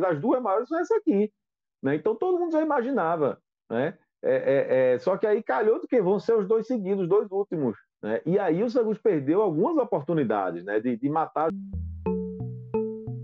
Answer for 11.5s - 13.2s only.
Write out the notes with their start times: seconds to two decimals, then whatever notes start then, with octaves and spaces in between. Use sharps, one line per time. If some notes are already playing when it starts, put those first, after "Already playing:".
Already playing: G3
11.73 E2
12.06 F#3 A4
12.40 B2
12.74 A3 A4
13.07 B2